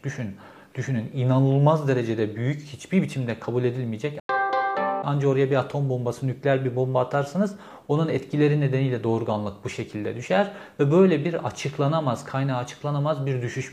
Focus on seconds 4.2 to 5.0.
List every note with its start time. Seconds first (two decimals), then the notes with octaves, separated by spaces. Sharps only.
4.29 G4 C5
4.53 G4 C5
4.77 G3 C4 A4 D5